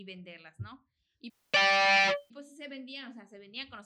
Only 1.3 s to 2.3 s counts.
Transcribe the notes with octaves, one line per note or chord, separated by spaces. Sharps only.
D5 G5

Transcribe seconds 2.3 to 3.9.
pues se vendían, o sea, se vendían cuando